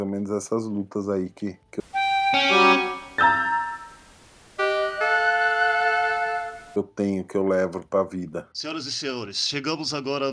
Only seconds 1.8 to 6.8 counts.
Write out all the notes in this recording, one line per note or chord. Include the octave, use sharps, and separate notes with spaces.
G5
C#4
F#3 G3 G4
A#5 E6 G6 A6
G4 D#5 F#6
A4 F5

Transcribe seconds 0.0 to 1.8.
ou menos essas lutas aí que, que